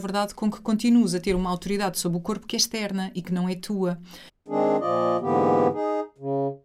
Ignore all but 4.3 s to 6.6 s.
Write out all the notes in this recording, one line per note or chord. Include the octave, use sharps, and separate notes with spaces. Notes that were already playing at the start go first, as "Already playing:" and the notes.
D#3 G#3 C4 D4 G#4
A#2 F3 F4 D5 D#5
G#2 D3 E3 A#3 B3 G4
D#4 G#4
C#3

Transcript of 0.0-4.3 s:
verdade, com que continues a ter uma autoridade sobre o corpo que é externa e que não é tua.